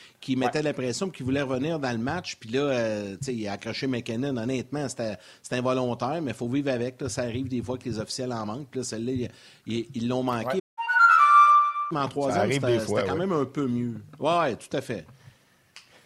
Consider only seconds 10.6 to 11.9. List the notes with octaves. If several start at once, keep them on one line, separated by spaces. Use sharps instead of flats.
A#5
F#6
F6
E6
D6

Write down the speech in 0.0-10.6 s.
qui mettait la pression qui voulait revenir dans le match. Puis là, euh, sais, il a accroché McKinnon. Honnêtement, c'était involontaire, mais il faut vivre avec. Ça arrive des fois que les officiels en manquent. Puis là, celle-là, ils l'ont manqué.